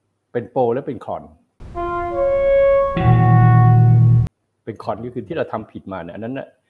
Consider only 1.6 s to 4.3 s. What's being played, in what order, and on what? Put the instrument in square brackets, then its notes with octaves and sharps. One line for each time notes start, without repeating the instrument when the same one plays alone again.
[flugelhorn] F4
C#5
[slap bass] D#1 E3 [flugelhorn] F#4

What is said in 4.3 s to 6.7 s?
เป็นคอนก็คือที่เราทำผิดมาเนี่ยอันนั้นน่ะ